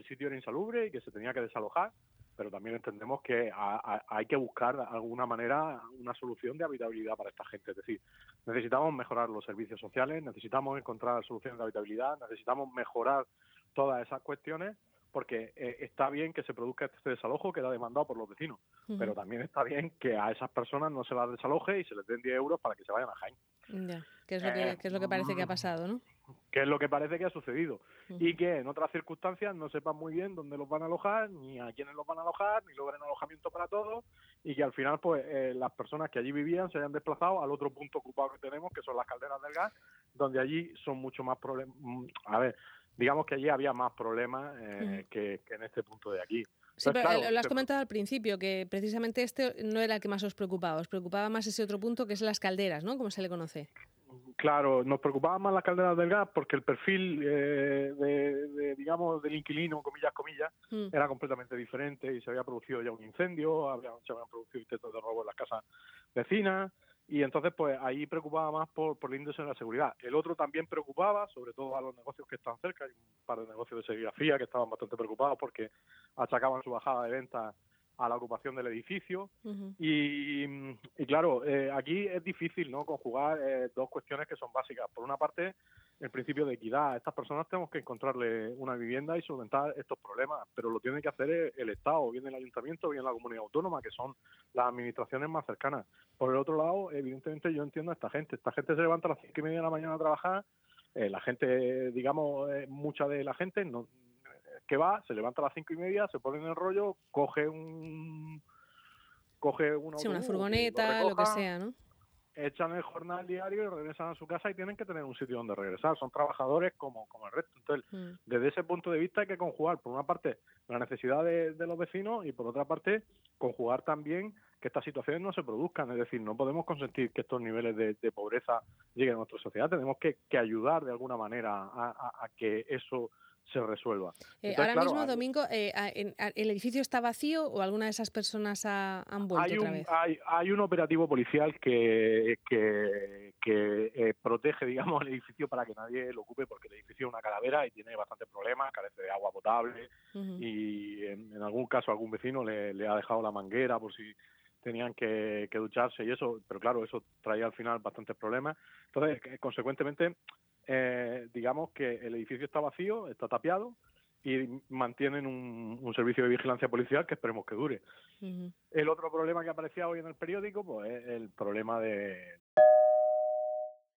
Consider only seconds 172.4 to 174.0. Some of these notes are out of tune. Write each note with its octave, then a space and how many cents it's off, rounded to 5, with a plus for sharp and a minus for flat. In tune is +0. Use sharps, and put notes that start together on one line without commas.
D#5 -15 F#5 +0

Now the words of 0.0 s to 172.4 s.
sitio era insalubre y que se tenía que desalojar, pero también entendemos que hay que buscar de alguna manera una solución de habitabilidad para esta gente. Es decir, necesitamos mejorar los servicios sociales, necesitamos encontrar soluciones de habitabilidad, necesitamos mejorar todas esas cuestiones porque eh, está bien que se produzca este desalojo que era demandado por los vecinos, pero también está bien que a esas personas no se las desaloje y se les den 10 euros para que se vayan a Jaén. Ya, que es lo que, eh, es lo que parece que ha pasado, ¿no? Que es lo que parece que ha sucedido. Y que en otras circunstancias no sepan muy bien dónde los van a alojar, ni a quiénes los van a alojar, ni logren alojamiento para todos, y que al final, pues, eh, las personas que allí vivían se hayan desplazado al otro punto ocupado que tenemos, que son las calderas del gas, donde allí son mucho más problemas. Mm, a ver, digamos que allí había más problemas eh, que, en este punto de aquí. Sí, pero eh, lo has comentado al principio, que precisamente este no era el que más os preocupaba, os preocupaba más ese otro punto que es las calderas, ¿no? Como se le conoce. Claro, nos preocupaba más las calderas del gas porque el perfil eh, de, digamos, del inquilino, comillas, comillas, mm. era completamente diferente y se había producido ya un incendio, había, se habían producido intentos de robo en las casas vecinas, y entonces pues ahí preocupaba más por, por el índice de la seguridad. El otro también preocupaba, sobre todo a los negocios que están cerca, hay un par de negocios de serigrafía que estaban bastante preocupados porque achacaban su bajada de ventas a la ocupación del edificio y, y, claro, eh, aquí es difícil no conjugar eh, dos cuestiones que son básicas. Por una parte, el principio de equidad. A estas personas tenemos que encontrarle una vivienda y solventar estos problemas, pero lo tiene que hacer el Estado, bien el Ayuntamiento, bien la comunidad autónoma, que son las administraciones más cercanas. Por el otro lado, evidentemente yo entiendo a esta gente. Esta gente se levanta a las cinco y media de la mañana a trabajar. Eh, la gente, digamos, eh, mucha de la gente no, que va, se levanta a las cinco y media, se pone en el rollo, coge un coge una, una furgoneta, lo, que sea, ¿no? Echan el jornal diario y regresan a su casa y tienen que tener un sitio donde regresar. Son trabajadores como, como el resto. Entonces, mm. desde ese punto de vista hay que conjugar, por una parte, la necesidad de, los vecinos y, por otra parte, conjugar también que estas situaciones no se produzcan. Es decir, no podemos consentir que estos niveles de, pobreza lleguen a nuestra sociedad. Tenemos que, ayudar de alguna manera a que eso se resuelva. Eh, ahora mismo, Domingo, eh, ¿el edificio está vacío o alguna de esas personas han vuelto hay otra un, vez? Hay, un operativo policial que, que, eh, protege, digamos, el edificio para que nadie lo ocupe, porque el edificio es una calavera y tiene bastantes problemas, carece de agua potable y en, algún caso algún vecino le, ha dejado la manguera por si tenían que, que ducharse y eso, pero claro, eso traía al final bastantes problemas. Entonces, consecuentemente, eh, digamos que el edificio está vacío, está tapiado y mantienen un, servicio de vigilancia policial que esperemos que dure. El otro problema que aparecía hoy en el periódico pues, es el problema de,